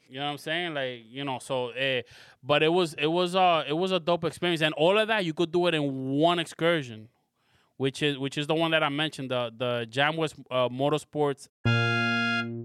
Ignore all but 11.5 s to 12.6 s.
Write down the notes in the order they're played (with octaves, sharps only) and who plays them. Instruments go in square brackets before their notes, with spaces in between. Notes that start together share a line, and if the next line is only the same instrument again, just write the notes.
[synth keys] A#2 [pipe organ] F5 G#5